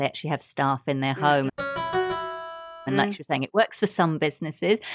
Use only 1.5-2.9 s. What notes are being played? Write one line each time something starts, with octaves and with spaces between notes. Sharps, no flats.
C#4
E4
F#4
E4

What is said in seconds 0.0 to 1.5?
They actually have staff in their home, mm-hmm.